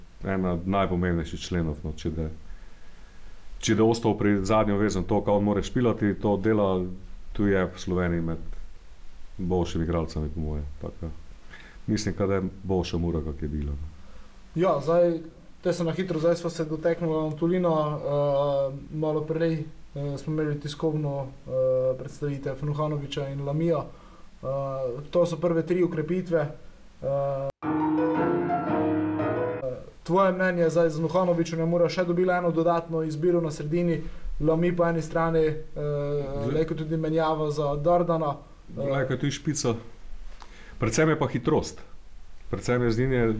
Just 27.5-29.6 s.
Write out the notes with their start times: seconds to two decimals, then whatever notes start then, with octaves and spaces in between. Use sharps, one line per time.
27.62 F1 D#2 D#3 D6
27.80 A#5
27.98 B4
28.15 F#1 F2 D3 F3 G#3 B4
28.49 F5
28.67 A#1 G#2 F3 A#3 D#5
29.19 A#1 A#2 G#3 D#5
29.36 B4